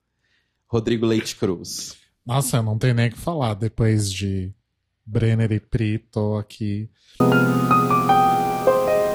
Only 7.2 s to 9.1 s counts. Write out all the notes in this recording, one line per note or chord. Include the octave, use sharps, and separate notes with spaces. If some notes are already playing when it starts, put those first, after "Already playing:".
Already playing: C3 F3 G#3 B3 D#6
F6
D#6
D6
G5
C5
D#5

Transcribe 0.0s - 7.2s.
Rodrigo Leite Cruz. Nossa, eu não tenho nem o que falar depois de Brenner e Pri, tô aqui.